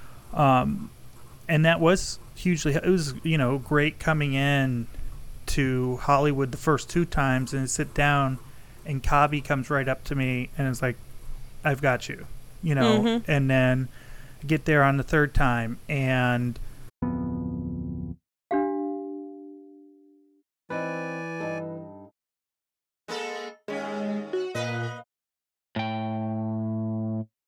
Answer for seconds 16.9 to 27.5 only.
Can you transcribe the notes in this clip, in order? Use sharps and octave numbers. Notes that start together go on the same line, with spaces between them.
D1 F2 B3
D4 G4 F5
E3 C4 D#4 B4 D5 E5 G#5
G2 D#4 A4
G#3 A#3 A4
D#2 G#3 C#4
F#4
A#2 A#3 B4 D#5
A2 G5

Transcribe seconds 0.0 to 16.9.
um and that was hugely it was you know great coming in to Hollywood the first two times and sit down and Kabi comes right up to me and is like I've got you you know Mhm. and then I get there on the third time and